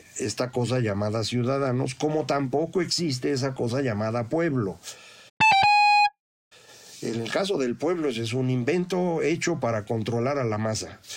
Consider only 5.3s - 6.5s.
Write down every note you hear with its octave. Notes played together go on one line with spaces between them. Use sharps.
A5
G5
G#5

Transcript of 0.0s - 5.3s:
esta cosa llamada ciudadanos, como tampoco existe esa cosa llamada pueblo.